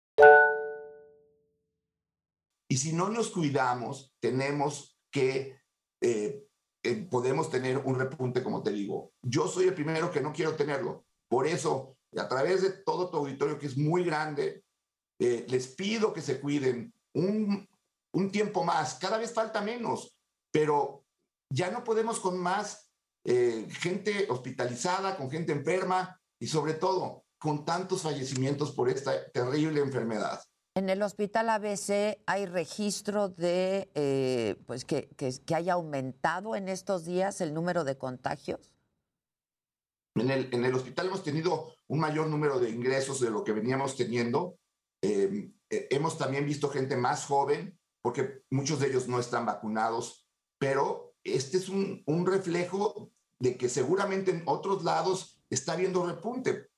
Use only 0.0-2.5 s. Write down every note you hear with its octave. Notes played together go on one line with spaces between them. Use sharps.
A4 D5 F#5 A5 F#6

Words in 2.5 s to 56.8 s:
y si no nos cuidamos, tenemos que, eh, eh, podemos tener un repunte, como te digo. Yo soy el primero que no quiero tenerlo. Por eso, a través de todo tu auditorio, que es muy grande, eh, les pido que se cuiden un, un tiempo más. Cada vez falta menos, pero ya no podemos con más eh, gente hospitalizada, con gente enferma y sobre todo con tantos fallecimientos por esta terrible enfermedad. En el hospital ABC hay registro de eh, pues que, que, que haya aumentado en estos días el número de contagios. En el, en el hospital hemos tenido un mayor número de ingresos de lo que veníamos teniendo. Eh, eh, hemos también visto gente más joven, porque muchos de ellos no están vacunados, pero este es un, un reflejo de que seguramente en otros lados está habiendo repunte.